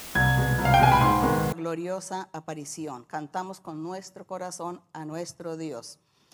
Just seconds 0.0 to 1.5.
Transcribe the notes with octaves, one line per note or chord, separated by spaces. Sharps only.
C2 G#6
B2 G#3
C2
F5
G5
B2 G#3 G#5
B5
G#2 C6
D#3 G#3 B3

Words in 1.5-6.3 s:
gloriosa aparición. Cantamos con nuestro corazón a nuestro Dios.